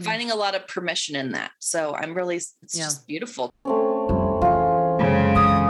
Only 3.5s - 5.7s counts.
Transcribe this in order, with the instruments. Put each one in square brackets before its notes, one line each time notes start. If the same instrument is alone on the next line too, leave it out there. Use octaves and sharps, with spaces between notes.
[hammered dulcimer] A3 C4 C#4
[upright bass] F2 G3 [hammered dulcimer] E4
[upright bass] E3 [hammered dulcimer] F4 G#4
[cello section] F#2 C#3 G#3
[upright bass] E3 [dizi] D#6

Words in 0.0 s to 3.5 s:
finding a lot of permission in that. So I'm really, it's Yeah. just beautiful